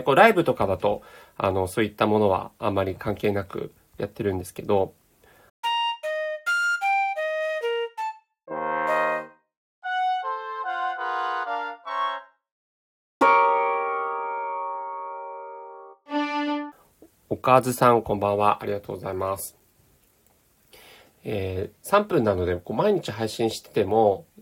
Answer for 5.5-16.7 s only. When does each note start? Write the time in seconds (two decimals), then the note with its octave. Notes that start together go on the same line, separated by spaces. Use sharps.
5.64 A#5
6.03 D#5
6.47 F6
6.82 G5
7.16 D#5
7.62 A#4
7.98 A5
8.50 D#2 D#3 C5
8.88 D#5
9.85 F#5
10.24 A4 C5
10.65 F4 C5 F5 F#5
10.99 F4 G#4 A#4 B4 F#5
11.46 D4 A#4 F5
11.87 C#4 C5 C#5 E5 A#5 C#6
13.21 G4 A#4 C#5 D#5
16.12 D4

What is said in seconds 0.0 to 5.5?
こう、ライブとかだと、あの、そういったものはあんまり関係なくやってるんですけど、